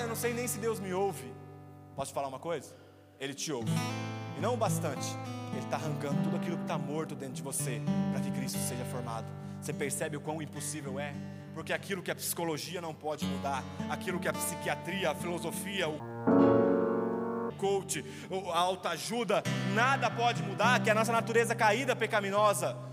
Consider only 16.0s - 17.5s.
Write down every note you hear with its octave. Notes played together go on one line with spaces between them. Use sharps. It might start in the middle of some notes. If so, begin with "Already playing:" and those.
Already playing: A#2
A#2 F#3 A3 C#4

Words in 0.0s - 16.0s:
Eu não sei nem se Deus me ouve. Posso falar uma coisa? Ele te ouve, e não o bastante, ele está arrancando tudo aquilo que está morto dentro de você, para que Cristo seja formado. Você percebe o quão impossível é? Porque aquilo que a psicologia não pode mudar, aquilo que a psiquiatria, a filosofia, o